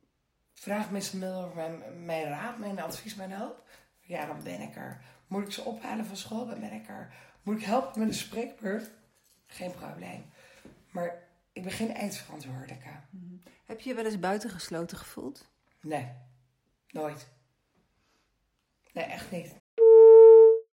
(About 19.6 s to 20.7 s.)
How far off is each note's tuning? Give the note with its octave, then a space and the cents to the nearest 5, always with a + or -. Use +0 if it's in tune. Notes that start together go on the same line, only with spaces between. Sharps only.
A4 +35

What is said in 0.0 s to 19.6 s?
vraag Mr. Middelburg mijn, mijn raad, mijn advies, mijn hulp. Ja, dan ben ik er. Moet ik ze ophalen van school? Dan ben ik er. Moet ik helpen met een spreekbeurt? Geen probleem. Maar ik ben geen eindverantwoordelijke. Mm Heb je je wel eens buitengesloten gevoeld? Nee, nooit. Nee, echt niet.